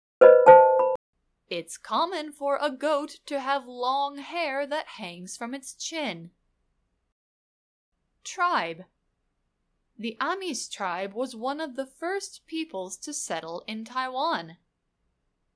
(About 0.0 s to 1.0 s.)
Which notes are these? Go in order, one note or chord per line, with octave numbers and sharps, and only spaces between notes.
B4 C5 D#5 B5
C5 A5
B5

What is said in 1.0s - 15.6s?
It's common for a goat to have long hair that hangs from its chin. Tribe. The Amis tribe was one of the first peoples to settle in Taiwan.